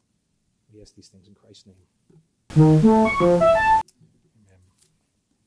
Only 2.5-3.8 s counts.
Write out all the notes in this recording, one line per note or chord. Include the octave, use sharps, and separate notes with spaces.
D#3
A3
C#6
F3
E5
A5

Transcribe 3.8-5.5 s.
Amen.